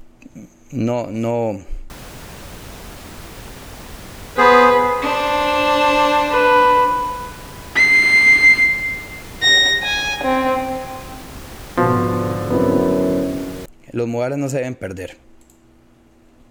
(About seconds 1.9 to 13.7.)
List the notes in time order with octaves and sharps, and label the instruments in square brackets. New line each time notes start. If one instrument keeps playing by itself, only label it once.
[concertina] B3 G#4 C5 [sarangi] B4
[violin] D4 C5
[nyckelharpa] B4
[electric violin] C7
[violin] A#6
G#5
C4
[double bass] G#2 D3 [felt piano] B2 [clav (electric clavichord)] F3
[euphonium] F#2 [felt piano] B3 C4 E4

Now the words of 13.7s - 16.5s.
los modales no se deben perder.